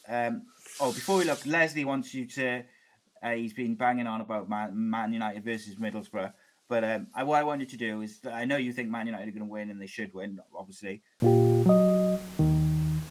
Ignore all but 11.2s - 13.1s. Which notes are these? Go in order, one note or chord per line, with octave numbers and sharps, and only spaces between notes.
A#2 F4 G4
F#3 D#5
D#2 D#3